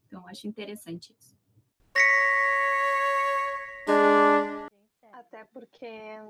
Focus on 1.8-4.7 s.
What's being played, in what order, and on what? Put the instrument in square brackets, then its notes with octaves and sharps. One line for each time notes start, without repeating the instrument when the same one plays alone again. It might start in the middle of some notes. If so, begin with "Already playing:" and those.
[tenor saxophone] C#5 [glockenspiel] A#6 B6 C#7
[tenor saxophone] G#3 [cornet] D4